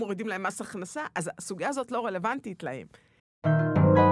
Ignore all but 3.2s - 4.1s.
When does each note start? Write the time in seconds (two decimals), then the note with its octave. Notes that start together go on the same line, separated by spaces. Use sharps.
3.44 A#2 D#3 E5 G6
3.59 F4
3.75 G2 D#3 F#3 G#3 A#3 C4
3.95 D#5 F#5 G#5 B5 D#6 G#6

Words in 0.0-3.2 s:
מורידים להן מס הכנסה, אז הסוגיה הזאת לא רלוונטית להן.